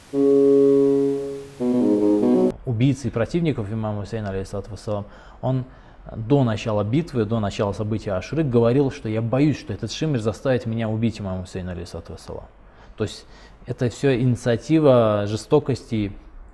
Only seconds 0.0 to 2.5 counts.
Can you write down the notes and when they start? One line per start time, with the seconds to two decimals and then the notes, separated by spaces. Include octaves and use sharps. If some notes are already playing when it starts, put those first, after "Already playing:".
0.14 C#3
1.60 B2
1.73 B2
1.81 G#2
2.01 G#2
2.22 B2
2.35 F#3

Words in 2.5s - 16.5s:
убийцы и противников имама Хусейна, алейхиссалату он до начала битвы, до начала события Ашры говорил, что я боюсь, что этот Шимер заставит меня убить имама Хусейна, алейхиссалату То есть это все инициатива жестокости